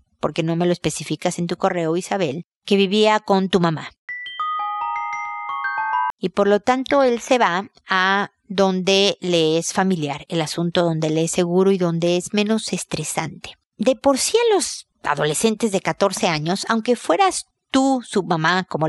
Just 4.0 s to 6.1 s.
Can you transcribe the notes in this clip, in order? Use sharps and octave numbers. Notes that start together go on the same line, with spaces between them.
B6
G7
D#6
G#5
A#5
C7
C7
C7
C#6
G6
A5
B5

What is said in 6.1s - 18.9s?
Y por lo tanto él se va a donde le es familiar, el asunto donde le es seguro y donde es menos estresante. De por sí a los adolescentes de 14 años, aunque fueras tú su mamá como